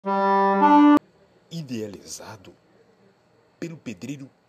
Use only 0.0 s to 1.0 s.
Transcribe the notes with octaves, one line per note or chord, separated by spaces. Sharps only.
G3
D4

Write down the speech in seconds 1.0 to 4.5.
Idealizado pelo pedreiro